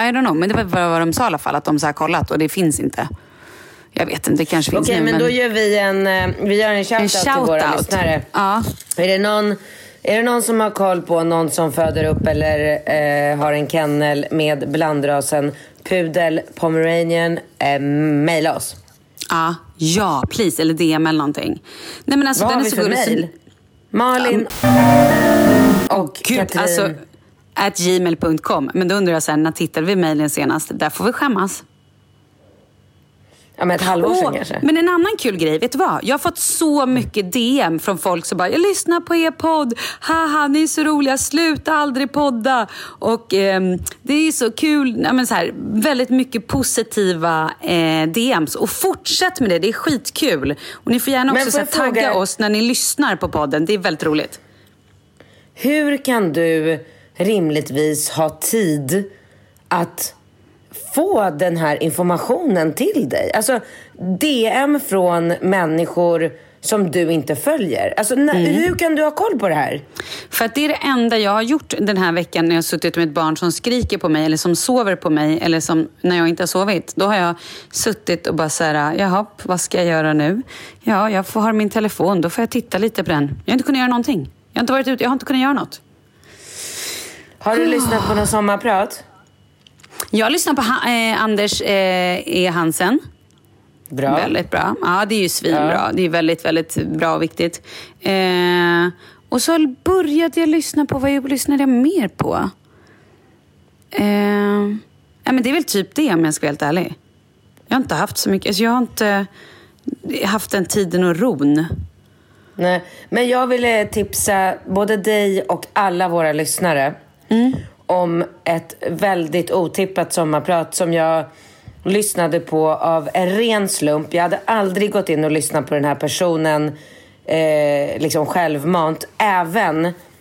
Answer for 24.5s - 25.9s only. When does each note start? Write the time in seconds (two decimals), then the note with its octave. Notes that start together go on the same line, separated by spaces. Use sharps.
24.63 A#2 B3 D5 G5
24.77 D3 B3 C#5 D5 F5 A#5
25.09 A2 D4 F4 A#4 D#5 E5
25.46 F3 G3 C4 F#4 G#4 A#4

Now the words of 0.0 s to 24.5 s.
I don't know, men det var vad de sa i alla fall. Att de så kollat och det finns inte. Jag vet inte, det kanske finns Okej, nu. men då gör vi en, eh, vi gör en en shoutout till våra shoutout. lyssnare. Ja. Är det, någon, är det någon som har koll på någon som föder upp eller eh, har en kennel med blandrasen pudel, pomeranian, eh, mejla oss. Ja, ja, please. Eller DM eller någonting. Nej, men alltså, Vad har vi för mejl? Malin